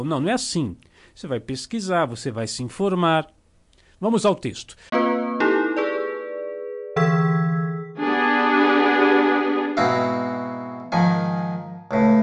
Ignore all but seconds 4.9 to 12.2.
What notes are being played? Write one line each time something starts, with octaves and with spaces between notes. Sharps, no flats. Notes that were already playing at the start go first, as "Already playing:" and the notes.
A#3 C4 F4 B4
D#4 E4 G4 A4
G#4 B4 D5
D3 E3 G#4 E6 G#6 B6
B3 D4 G4 G#4
G#2 B2 C4 E4 F#4 F5
G#2 D#3 F3 G#5
C#2 A2